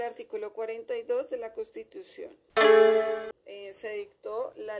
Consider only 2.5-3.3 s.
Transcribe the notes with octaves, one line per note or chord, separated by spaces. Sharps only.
A3 D4 G#4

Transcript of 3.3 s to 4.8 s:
Eh, se dictó la